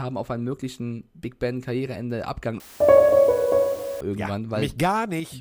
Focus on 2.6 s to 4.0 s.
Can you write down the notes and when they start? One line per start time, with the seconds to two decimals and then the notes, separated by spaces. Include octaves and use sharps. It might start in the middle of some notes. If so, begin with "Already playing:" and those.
2.80 D5
2.88 C#5
2.97 D5
3.12 C#5
3.28 B4
3.52 C#5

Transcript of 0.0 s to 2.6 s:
haben auf einen möglichen Big Ben-Karriereende, Abgang